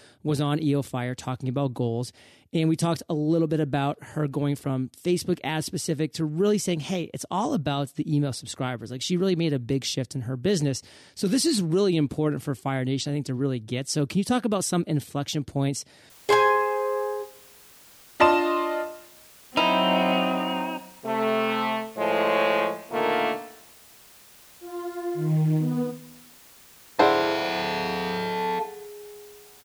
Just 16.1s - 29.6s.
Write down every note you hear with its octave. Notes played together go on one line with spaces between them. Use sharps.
G#4 C5 D5 G#5
D4 F4 D#5 A5 C6 E7
F#3 C4 D#4 E4
C3 A3
A2 F3 G#3 A3 C#5
A#2 D3 D#3 A3 A#3
F4
D#3
B3
D4 E4 G#4 A4 C5 F5 F#5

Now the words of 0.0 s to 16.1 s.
was on EO Fire talking about goals. And we talked a little bit about her going from Facebook ad specific to really saying, Hey, it's all about the email subscribers. Like she really made a big shift in her business. So this is really important for Fire Nation, I think, to really get. So can you talk about some inflection points